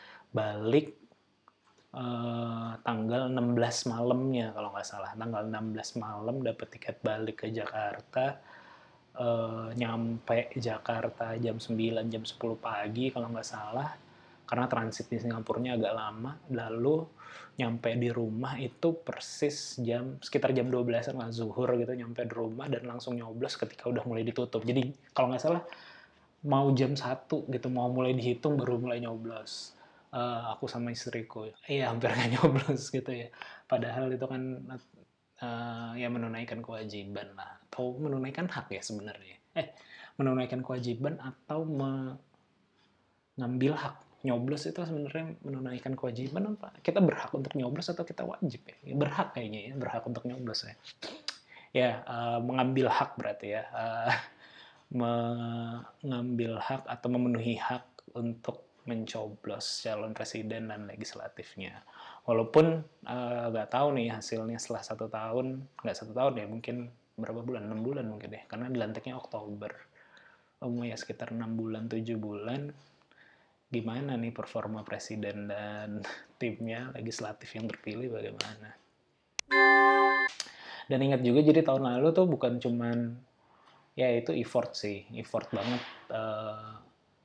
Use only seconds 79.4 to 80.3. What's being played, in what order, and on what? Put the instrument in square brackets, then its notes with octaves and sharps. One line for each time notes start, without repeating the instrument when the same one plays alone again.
[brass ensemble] C#4 [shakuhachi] G4 [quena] C6 [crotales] G6 A6 C7